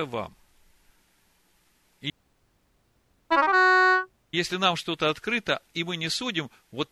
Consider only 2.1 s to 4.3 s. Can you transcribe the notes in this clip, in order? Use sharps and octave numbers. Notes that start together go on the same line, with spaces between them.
E4
C#4
D#4
G4
F#4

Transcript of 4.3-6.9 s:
если нам что-то открыто, и мы не судим, вот